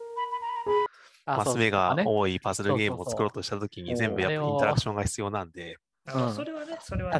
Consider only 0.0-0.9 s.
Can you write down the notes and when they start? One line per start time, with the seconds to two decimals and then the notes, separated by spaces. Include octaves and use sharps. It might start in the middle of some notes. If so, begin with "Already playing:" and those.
Already playing: A#4
0.16 B5
0.32 B5
0.41 A#5
0.49 B5
0.56 A#5
0.66 G#4 B5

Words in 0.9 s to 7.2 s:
あマス目が多いパズルゲームを作ろうとしたときに全部やっぱインタラクションが必要なんで、あうんそれはね、それはね。